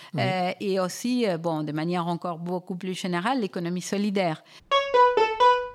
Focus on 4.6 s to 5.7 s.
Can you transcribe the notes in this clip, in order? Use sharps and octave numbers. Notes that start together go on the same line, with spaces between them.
C#5
B4
A4
B4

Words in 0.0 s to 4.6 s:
Euh, et aussi, euh, bon, de manière encore beaucoup plus générale, l'économie solidaire.